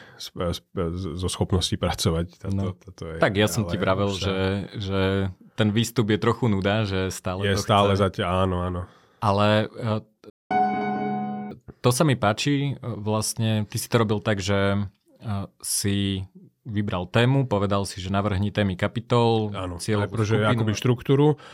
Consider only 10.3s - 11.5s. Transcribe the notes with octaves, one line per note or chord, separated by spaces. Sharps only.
G#3 F#5
G#3
F#5
G#3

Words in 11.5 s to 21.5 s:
to sa mi páči, e, vlastne ty si to robil tak, že e, si vybral tému, povedal si, že navrhni témy kapitol, Áno, cieľovú akože akoby štruktúru.